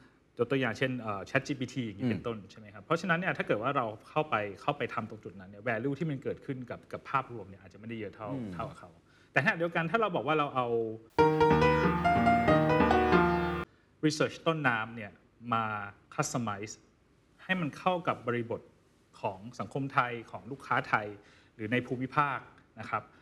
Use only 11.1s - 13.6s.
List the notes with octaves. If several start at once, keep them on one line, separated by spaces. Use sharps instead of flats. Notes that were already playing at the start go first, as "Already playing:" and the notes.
D#3 A#4
A#4
D#2
B4
F3
F5
A#2
F5
D#3 D#5
B4
D#2
F#4
F3 F4